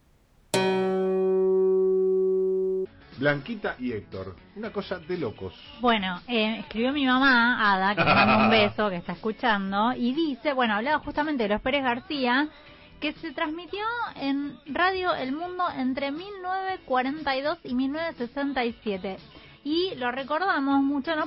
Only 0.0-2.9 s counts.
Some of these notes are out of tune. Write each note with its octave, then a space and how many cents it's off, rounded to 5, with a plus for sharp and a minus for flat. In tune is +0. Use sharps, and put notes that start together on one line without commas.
F#3 +35